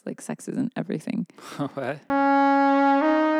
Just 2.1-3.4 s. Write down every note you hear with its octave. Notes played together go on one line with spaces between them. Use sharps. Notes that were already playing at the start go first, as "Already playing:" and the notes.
Already playing: C#4
D#4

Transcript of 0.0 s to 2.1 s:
Like sex isn't everything. what?